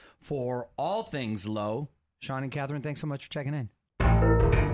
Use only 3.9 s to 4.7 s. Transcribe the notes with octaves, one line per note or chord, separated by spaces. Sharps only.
A1 A2 G4 G5
E4 A#4 B4
D1
G1 A#2 C#3